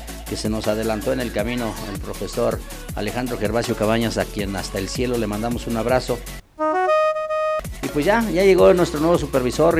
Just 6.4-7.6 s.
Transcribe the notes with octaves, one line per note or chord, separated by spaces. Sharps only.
D#4
F#4
D#5
D#5
D#5